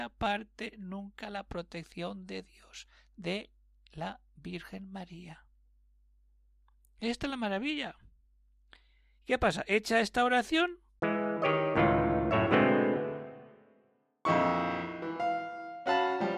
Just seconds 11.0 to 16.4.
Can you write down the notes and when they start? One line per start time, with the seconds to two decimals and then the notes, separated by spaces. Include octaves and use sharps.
11.02 E3 G#3
11.42 D#3 G4 C#5 D#5
11.75 C#2 A2 D#3 E3 F4
12.31 F#2 A2 C#5 E5
12.51 B2 D3 G#3 A3 B3 C4
14.25 A#1 F2 D#4 E4 C#6
15.02 E3
15.20 F5
15.86 C#4 F#4 F5 A5 B5
16.20 F3 G3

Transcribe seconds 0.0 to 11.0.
aparte nunca la protección de Dios, de la Virgen María. Esta es la maravilla. ¿Qué pasa? Hecha esta oración